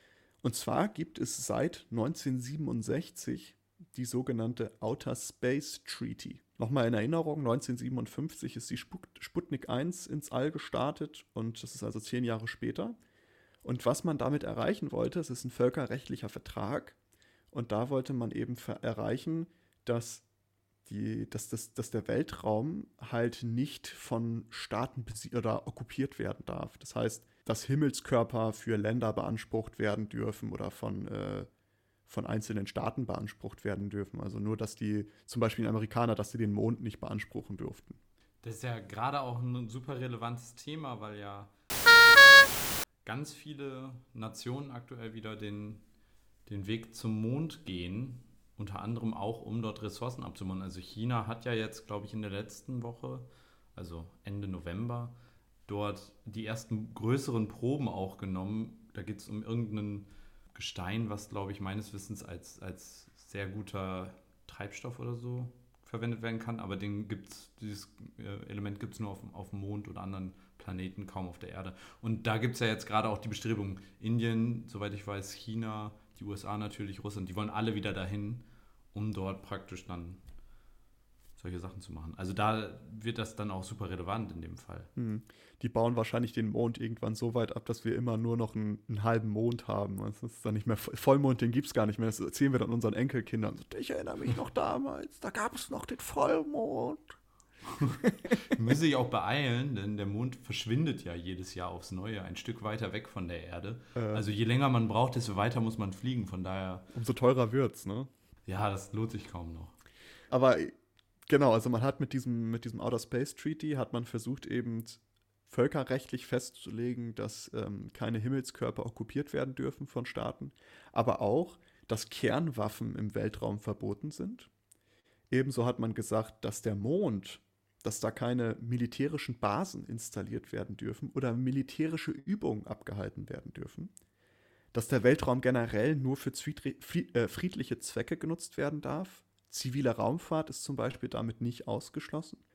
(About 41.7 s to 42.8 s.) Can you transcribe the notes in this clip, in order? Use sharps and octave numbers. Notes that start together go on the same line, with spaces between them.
A#4
C#5